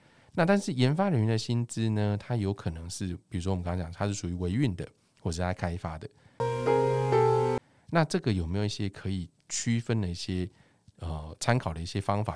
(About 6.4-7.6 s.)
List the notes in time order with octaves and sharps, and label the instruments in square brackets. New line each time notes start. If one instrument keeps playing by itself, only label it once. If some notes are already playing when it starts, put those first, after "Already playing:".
Already playing: [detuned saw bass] B2 [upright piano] A#4 C5
[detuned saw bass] C3 [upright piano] G#4 A#4
[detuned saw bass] B2 [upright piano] G4 A4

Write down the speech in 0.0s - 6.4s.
那但是研发人员的薪资呢，它有可能是比如说我们刚刚讲，它是属于维运的，或者是他开发的。